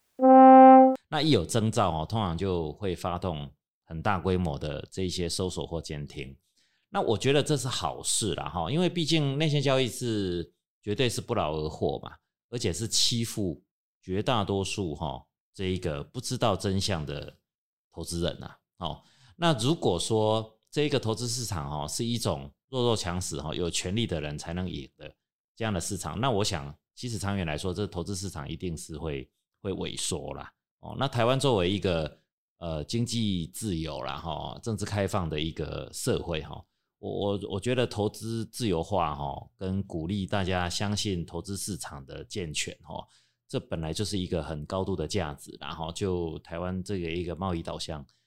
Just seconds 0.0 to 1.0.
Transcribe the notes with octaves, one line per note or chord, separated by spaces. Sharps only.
C4